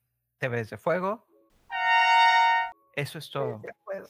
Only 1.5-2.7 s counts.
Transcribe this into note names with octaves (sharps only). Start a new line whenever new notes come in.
F5 F#5 A#5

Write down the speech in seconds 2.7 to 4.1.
eso es todo.